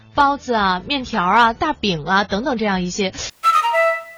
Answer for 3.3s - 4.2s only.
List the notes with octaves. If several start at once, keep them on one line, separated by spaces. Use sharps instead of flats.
E6
D#6
A#5
E5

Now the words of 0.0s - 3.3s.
包子啊、面条啊、大饼啊等等这样一些。